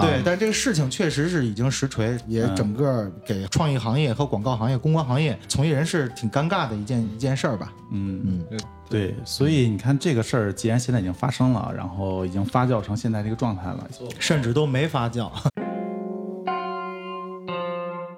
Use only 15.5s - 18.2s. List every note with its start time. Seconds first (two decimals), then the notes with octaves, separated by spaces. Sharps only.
15.57 F#3 G#3 C4 F4
16.47 F4 F#5
17.48 F3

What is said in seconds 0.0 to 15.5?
嗯对，但这个事情确实是已经实锤，也嗯整个给创意行业和广告行业、公关行业从业人士挺尴尬的一件一件事儿吧。嗯嗯，对，所以你看这个事儿，既然现在已经发生了，然后已经发酵成现在这个状态了，甚至都没发酵。